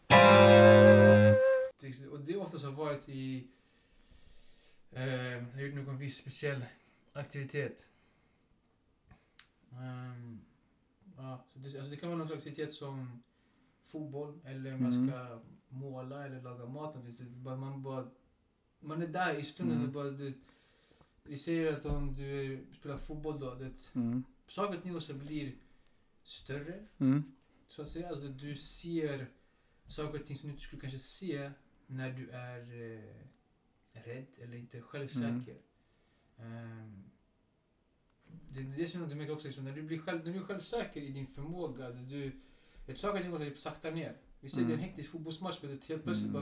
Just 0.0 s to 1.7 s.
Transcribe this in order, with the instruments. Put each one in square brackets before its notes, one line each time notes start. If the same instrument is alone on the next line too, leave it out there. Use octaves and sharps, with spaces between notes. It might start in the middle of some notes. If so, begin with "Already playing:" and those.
[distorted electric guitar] G#2 G#5 [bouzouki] E3 G3 F4 [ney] C5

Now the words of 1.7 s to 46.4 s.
Och det oftast har varit i... Eh, jag har gjort någon viss speciell aktivitet. Ehm, ja, så det, alltså det kan vara någon slags aktivitet som fotboll, eller man Mm. ska måla eller laga mat. bara- Man, bara, man är där i stunden. Mm. Bara, det, vi säger att om du spelar fotboll då, det, Mm. saker och ting också blir större. Mm. Så att säga, alltså du ser saker och ting som du inte skulle kanske se när du är eh, rädd eller inte självsäker. Ehm, det är det som du märker också, liksom, när, du blir själv, när du är självsäker i din förmåga, du, vet, saker och ting går typ sakta ner. Vi ser är en Mm. hektisk fotbollsmatch, men det är helt plötsligt Mm.